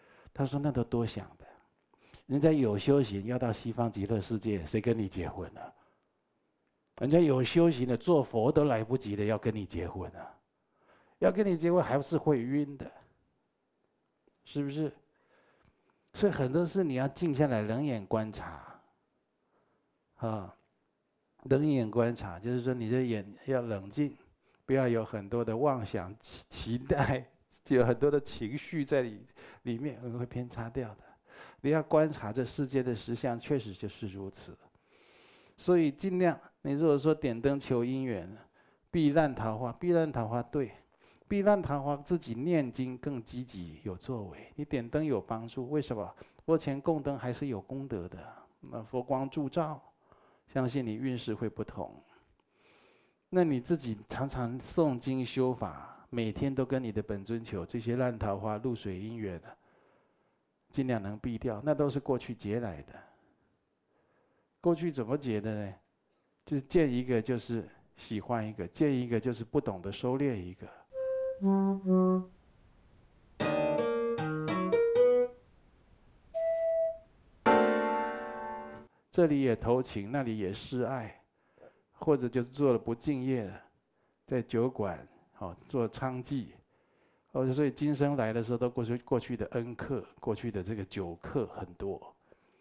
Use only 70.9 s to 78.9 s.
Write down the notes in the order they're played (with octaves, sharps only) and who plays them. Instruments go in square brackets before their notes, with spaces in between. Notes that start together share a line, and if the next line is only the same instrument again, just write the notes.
[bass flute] C5
G3
F#3
[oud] D#2 D3 D#5
A#3
D#3
F#3 E4
A#4
B3
[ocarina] E5
[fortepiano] A3 A#3 C4 D4 F#4 A4